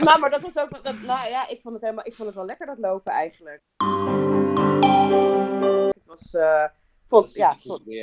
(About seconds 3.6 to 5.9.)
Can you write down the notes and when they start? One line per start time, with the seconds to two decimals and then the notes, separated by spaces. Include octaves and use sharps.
3.80 G2 C6
4.06 D3 G3 C4
4.32 G2
4.57 D3 G3 C4 C6
4.82 G3 G5
5.08 C4 G4 D5
5.34 G3
5.59 C4 G4 D5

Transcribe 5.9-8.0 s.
Het was, eh, vond, ja, vond-